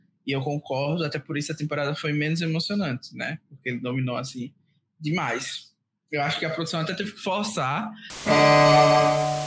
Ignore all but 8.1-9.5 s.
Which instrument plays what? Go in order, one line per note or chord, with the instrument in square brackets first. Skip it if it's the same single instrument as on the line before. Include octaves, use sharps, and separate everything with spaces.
[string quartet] D3 F#5 [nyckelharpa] D#5